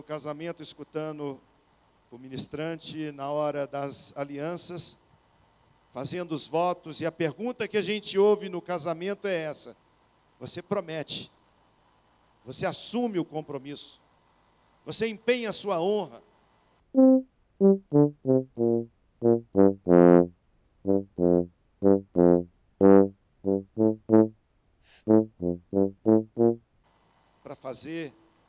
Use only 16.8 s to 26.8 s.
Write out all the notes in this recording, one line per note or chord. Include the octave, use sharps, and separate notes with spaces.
C4
G3
D3
C3
A#2
A#2
G2
F2
G2
F2
G2
F2
G2
G2
A2
A2
A2
F2
G2
A2
A#2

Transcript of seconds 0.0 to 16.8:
no casamento escutando o ministrante na hora das alianças, fazendo os votos, e a pergunta que a gente ouve no casamento é essa: você promete, você assume o compromisso, você empenha a sua honra